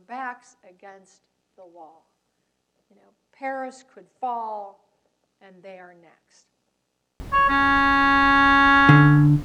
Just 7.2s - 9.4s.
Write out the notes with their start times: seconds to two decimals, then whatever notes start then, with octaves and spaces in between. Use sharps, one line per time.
7.32 C#5
7.49 C#4
8.89 D3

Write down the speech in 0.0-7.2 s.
backs against the wall. You know, Paris could fall, and they are next.